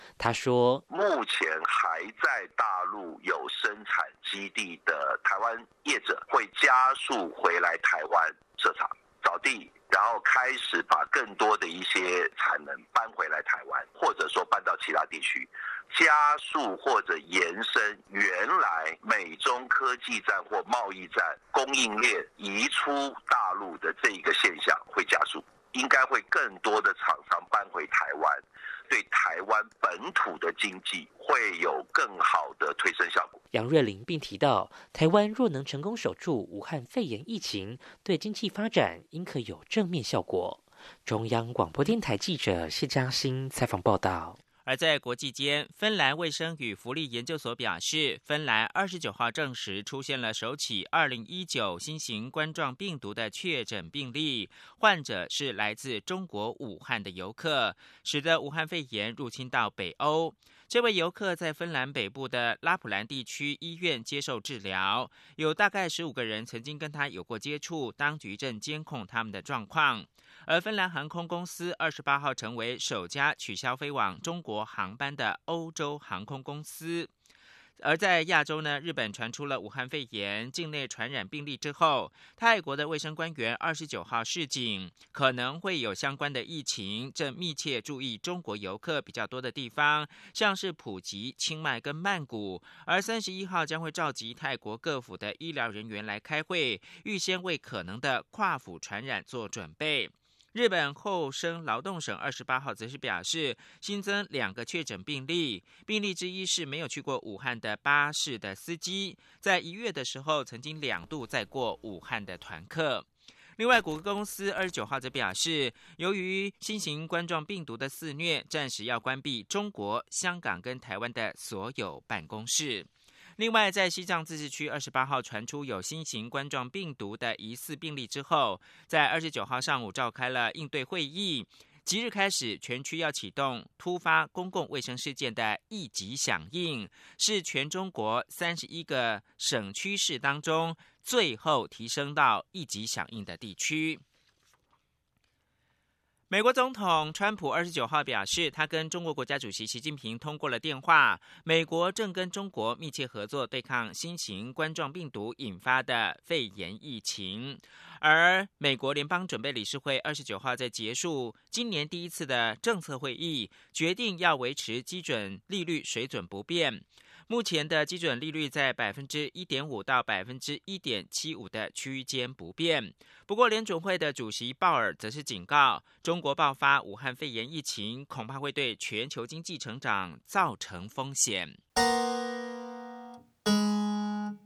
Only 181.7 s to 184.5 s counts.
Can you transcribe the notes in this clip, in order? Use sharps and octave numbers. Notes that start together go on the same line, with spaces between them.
A#3 B3 A#5 C6
G#3 B5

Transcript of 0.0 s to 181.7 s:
他说：“目前还在大陆有生产基地的台湾业者，会加速回来台湾设厂找地。”然后开始把更多的一些产能搬回来台湾，或者说搬到其他地区，加速或者延伸原来美中科技战或贸易战供应链移出大陆的这一个现象会加速。应该会更多的厂商搬回台湾，对台湾本土的经济会有更好的推升效果。杨瑞麟并提到，台湾若能成功守住武汉肺炎疫情，对经济发展应可有正面效果。中央广播电台记者谢嘉欣采访报道。而在国际间，芬兰卫生与福利研究所表示，芬兰二十九号证实出现了首起二零一九新型冠状病毒的确诊病例，患者是来自中国武汉的游客，使得武汉肺炎入侵到北欧。这位游客在芬兰北部的拉普兰地区医院接受治疗，有大概十五个人曾经跟他有过接触，当局正监控他们的状况。而芬兰航空公司二十八号成为首家取消飞往中国航班的欧洲航空公司。而在亚洲呢，日本传出了武汉肺炎境内传染病例之后，泰国的卫生官员二十九号示警，可能会有相关的疫情，正密切注意中国游客比较多的地方，像是普吉、清迈跟曼谷。而三十一号将会召集泰国各府的医疗人员来开会，预先为可能的跨府传染做准备。日本厚生劳动省二十八号则是表示，新增两个确诊病例，病例之一是没有去过武汉的巴士的司机，在一月的时候曾经两度载过武汉的团客。另外，谷歌公司二十九号则表示，由于新型冠状病毒的肆虐，暂时要关闭中国、香港跟台湾的所有办公室。另外，在西藏自治区二十八号传出有新型冠状病毒的疑似病例之后，在二十九号上午召开了应对会议。即日开始，全区要启动突发公共卫生事件的一级响应，是全中国三十一个省区市当中最后提升到一级响应的地区。美国总统川普二十九号表示，他跟中国国家主席习近平通过了电话。美国正跟中国密切合作，对抗新型冠状病毒引发的肺炎疫情。而美国联邦准备理事会二十九号在结束今年第一次的政策会议，决定要维持基准利率水准不变。目前的基准利率在百分之一点五到百分之一点七五的区间不变。不过，联准会的主席鲍尔则是警告，中国爆发武汉肺炎疫情，恐怕会对全球经济成长造成风险。